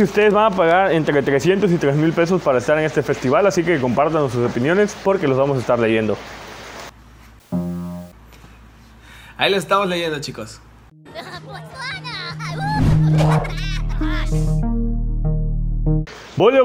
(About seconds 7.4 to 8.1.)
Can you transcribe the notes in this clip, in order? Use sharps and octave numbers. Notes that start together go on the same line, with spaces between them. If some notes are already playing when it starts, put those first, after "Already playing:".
F2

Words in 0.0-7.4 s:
si ustedes van a pagar entre 300 y 3 mil pesos para estar en este festival, así que compartan sus opiniones porque los vamos a estar leyendo.